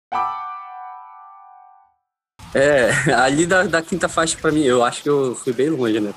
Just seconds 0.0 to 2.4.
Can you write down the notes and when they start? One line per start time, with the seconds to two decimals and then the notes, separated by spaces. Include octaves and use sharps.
0.12 F#5 G5 A5 B5 D6 E6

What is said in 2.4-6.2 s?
é, ali da, da quinta faixa pra mim, eu acho que eu fui bem longe, né?